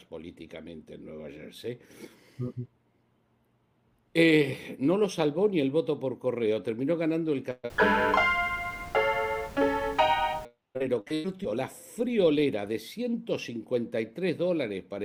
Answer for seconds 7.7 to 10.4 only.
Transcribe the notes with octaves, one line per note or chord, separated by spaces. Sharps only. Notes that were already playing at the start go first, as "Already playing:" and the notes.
G2 G#3 A4 B4 G6 G#6
F5 C6
A4 C#5 F5
C#4 A4
D#5 F#5 G5 A#5